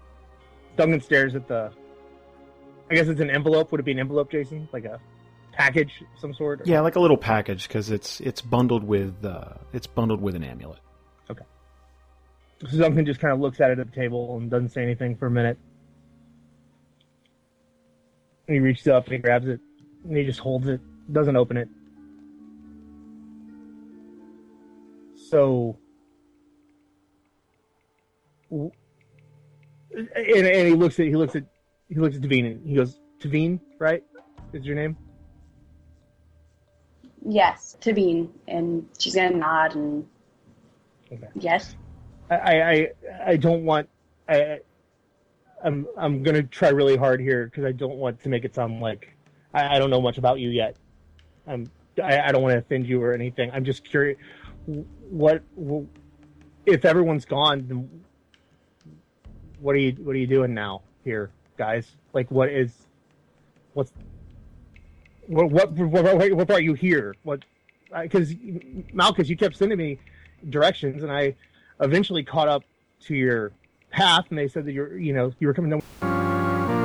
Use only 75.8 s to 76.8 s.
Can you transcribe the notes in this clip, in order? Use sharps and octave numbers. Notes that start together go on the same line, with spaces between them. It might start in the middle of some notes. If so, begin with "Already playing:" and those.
G2 F3 C#4
A#2 F3 A#3 D4